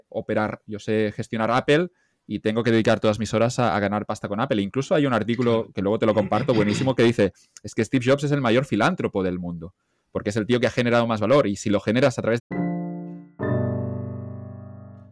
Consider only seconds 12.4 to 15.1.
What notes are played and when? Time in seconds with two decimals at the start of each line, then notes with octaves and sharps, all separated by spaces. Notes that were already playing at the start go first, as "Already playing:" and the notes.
12.51 D3 F3 B6
13.39 G2 B2 A3 D#5 C6 A6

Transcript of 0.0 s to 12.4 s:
operar, yo sé gestionar Apple y tengo que dedicar todas mis horas a, a, ganar pasta con Apple. Incluso hay un artículo que luego te lo comparto, buenísimo, que dice, es que Steve Jobs es el mayor filántropo del mundo porque es el tío que ha generado más valor y si lo generas a través